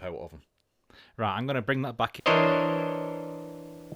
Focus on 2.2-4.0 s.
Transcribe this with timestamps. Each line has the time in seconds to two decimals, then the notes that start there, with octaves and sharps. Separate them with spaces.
2.26 E3 D4 A#4 C5 C#5 D#5